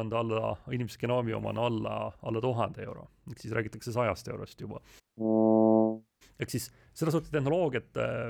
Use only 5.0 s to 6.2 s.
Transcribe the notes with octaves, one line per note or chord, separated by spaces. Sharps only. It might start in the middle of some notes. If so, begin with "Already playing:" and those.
A2